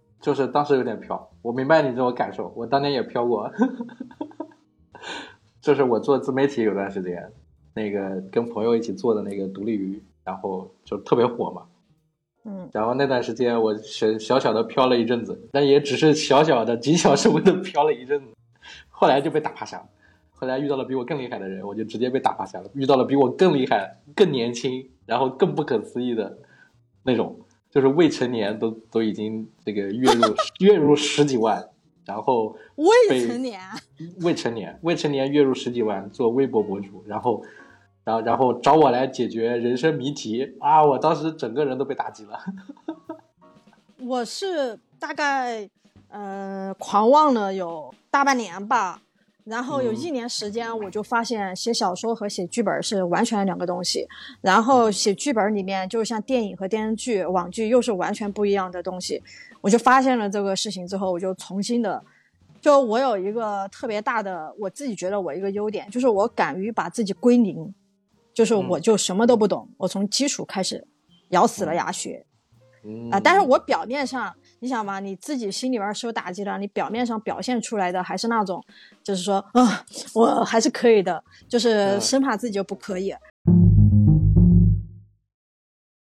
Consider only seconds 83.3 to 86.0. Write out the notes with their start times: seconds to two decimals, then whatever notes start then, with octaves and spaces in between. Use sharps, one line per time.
83.47 G#2 F3
83.62 G#1
83.77 G#2
83.92 G#2
84.06 G#1 D#3
84.21 G#1
84.36 G#1 F3
84.50 G#1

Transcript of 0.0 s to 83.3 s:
就是当时有点飘，我明白你这种感受，我当年也飘过。就是我做自媒体有段时间，那个跟朋友一起做的那个独立鱼，然后就特别火嘛。嗯。然后那段时间我小小小的飘了一阵子，但也只是小小的几小时的飘了一阵子，后来就被打趴下了。后来遇到了比我更厉害的人，我就直接被打趴下了。遇到了比我更厉害、更年轻，然后更不可思议的那种。就是未成年都都已经这个月入 月入十几万，然后未成年，未成年，未成年月入十几万做微博博主，然后，然后然后找我来解决人生谜题啊！我当时整个人都被打击了。我是大概呃狂妄了有大半年吧。然后有一年时间，我就发现写小说和写剧本是完全两个东西。然后写剧本里面，就像电影和电视剧、网剧又是完全不一样的东西。我就发现了这个事情之后，我就重新的，就我有一个特别大的，我自己觉得我一个优点，就是我敢于把自己归零，就是我就什么都不懂，我从基础开始，咬死了牙学。啊！但是我表面上，你想嘛，你自己心里边受打击了，你表面上表现出来的还是那种，就是说啊，我还是可以的，就是生怕自己就不可以，